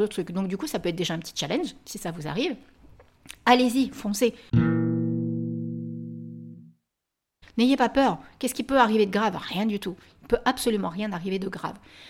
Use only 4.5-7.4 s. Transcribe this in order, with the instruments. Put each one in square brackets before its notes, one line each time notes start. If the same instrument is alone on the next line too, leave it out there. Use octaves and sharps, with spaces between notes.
[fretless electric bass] A#2 E3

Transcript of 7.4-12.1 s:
n'ayez pas peur. Qu'est-ce qui peut arriver de grave? Rien du tout. Peut absolument rien arriver de grave.